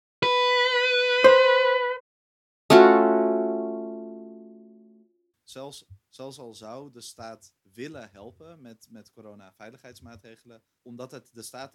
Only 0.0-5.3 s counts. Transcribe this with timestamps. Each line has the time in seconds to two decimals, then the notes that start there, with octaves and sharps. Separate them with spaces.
0.23 B4
1.24 C5
2.70 A3 C#4 F4 F#4